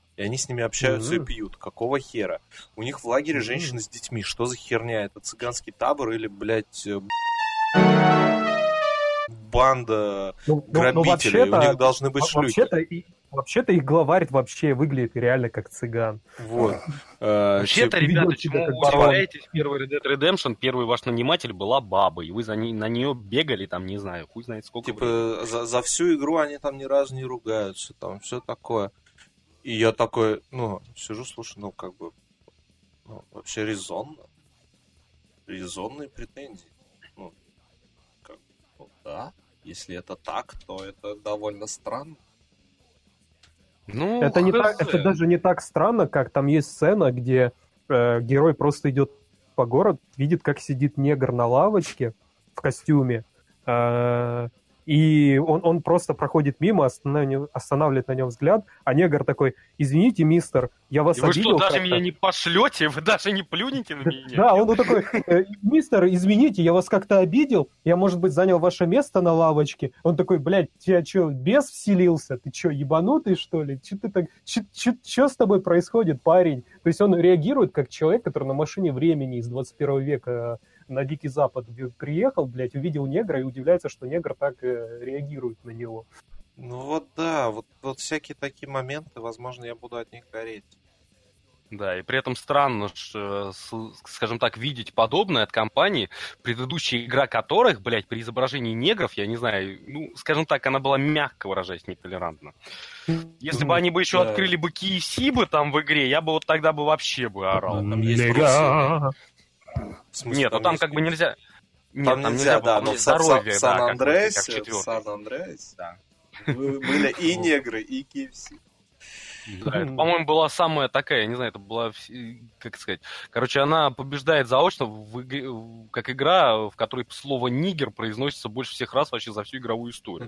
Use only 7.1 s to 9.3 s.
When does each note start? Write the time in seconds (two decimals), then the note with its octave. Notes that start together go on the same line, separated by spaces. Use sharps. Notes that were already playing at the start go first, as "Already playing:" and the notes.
Already playing: A#5
7.38 A5
7.74 D#3 F#3 A3 F#5
8.09 E5
8.46 D#5
8.81 D5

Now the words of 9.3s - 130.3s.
банда Ну, ну, ну, грабителей? У них должны быть шлюхи. вообще-то, и- вообще-то их главарь вообще выглядит реально как цыган. Вот. Э, Вообще-то, типа, ребята, чему вы удивляетесь, первый Red Dead Redemption, первый ваш наниматель была баба, и вы за ней, на нее бегали, там, не знаю, хуй знает сколько. Типа, за, за всю игру они там ни разу не ругаются, там все такое. И я такой, ну, сижу, слушаю, ну, как бы, ну, вообще резонно. Резонные претензии. Ну, как, ну, да, если это так, то это довольно странно. Ну, это, не так, это даже не так странно, как там есть сцена, где э, герой просто идет по городу, видит, как сидит негр на лавочке в костюме, э, и он, он просто проходит мимо, останавливает, на нем взгляд, а негр такой, извините, мистер, я вас И вы обидел что, даже как-то?» меня не пошлете? Вы даже не плюнете на меня? Да, он такой, «Э, мистер, извините, я вас как-то обидел, я, может быть, занял ваше место на лавочке. Он такой, блядь, тебя что, бес вселился? Ты что, ебанутый, что ли? Че ты так, что с тобой происходит, парень? То есть он реагирует как человек, который на машине времени из 21 века на Дикий Запад приехал, блядь, увидел негра и удивляется, что негр так э, реагирует на него. Ну вот да, вот, вот всякие такие моменты, возможно, я буду от них гореть. Да, и при этом странно, что, скажем так, видеть подобное от компании, предыдущая игра которых, блядь, при изображении негров, я не знаю, ну, скажем так, она была, мягко выражаясь, нетолерантна. Если бы они бы еще Да. открыли бы KFC бы там в игре, я бы вот тогда бы вообще бы орал. Там есть. В смысле, Нет, ну там как бы нельзя... Нет, Там, нельзя, да, было но в Сан- здоровье, в да, Сан-Андреасе, как в. Сан-Андреасе Да. вы- были и негры, и KFC. Да, это, по-моему, была самая такая, я не знаю, это была, как сказать, короче, она побеждает заочно в игре- в- как игра, в которой слово «нигер» произносится больше всех раз вообще за всю игровую Ну историю.